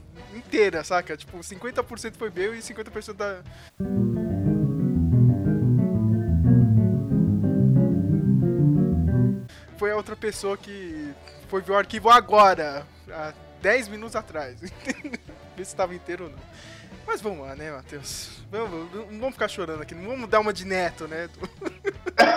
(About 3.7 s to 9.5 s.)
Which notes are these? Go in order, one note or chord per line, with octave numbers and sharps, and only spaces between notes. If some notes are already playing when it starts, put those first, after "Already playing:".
G3 B3
A#2
F3 A3
G2
D#3 G#3
C#3
F#3 B3
E2
B2 G#3
G2
D#3 G#3
B2
F#3 A3
A2
F3 A3
E2
B2 F#3 A#3
A2
F#3 A3
C#3
E3 G#3 C4
G#2
D#3 G3 C4
C3
F3 G#3 C#4
G2
D#3 G3
C3
F3 A#3
D3
F#3 A#3
E2
B2 G3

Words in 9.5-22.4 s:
foi a outra pessoa que foi ver o arquivo agora, há 10 minutos atrás. Ver se estava inteiro ou não. Mas vamos lá, né, Matheus? Vamos, não vamos ficar chorando aqui, não vamos dar uma de neto, né?